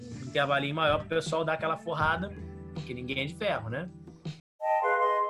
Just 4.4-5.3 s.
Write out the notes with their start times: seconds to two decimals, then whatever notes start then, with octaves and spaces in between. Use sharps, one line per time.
4.61 D#5 G5 A5
4.82 G#4 B4 F5 C6
4.99 G#4 D#5 C6